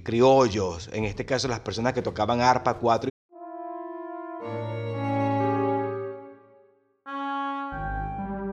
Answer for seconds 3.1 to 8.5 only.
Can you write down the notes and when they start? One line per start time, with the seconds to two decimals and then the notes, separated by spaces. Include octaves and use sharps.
3.32 E4 F4
4.40 A2 D4 A#4 C#5
4.94 G3 C#4
5.40 G4 G#4
7.06 C#4
7.72 G#1 G5
8.18 G3